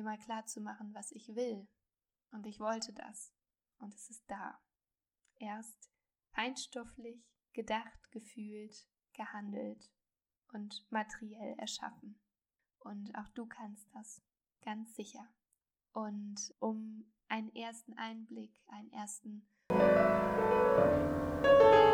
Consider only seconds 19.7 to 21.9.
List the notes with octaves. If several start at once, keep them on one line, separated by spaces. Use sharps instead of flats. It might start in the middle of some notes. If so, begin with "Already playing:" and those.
Already playing: G#1 G#2 F#3 A3 B4
D5
E5
A4
B4
C#5
F#1 E2 D3 D5
C#5
A4
G#4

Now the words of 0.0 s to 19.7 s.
mal klar zu machen, was ich will. Und ich wollte das. Und es ist da. Erst feinstofflich, gedacht, gefühlt, gehandelt und materiell erschaffen. Und auch du kannst das, ganz sicher. Und um einen ersten Einblick, einen ersten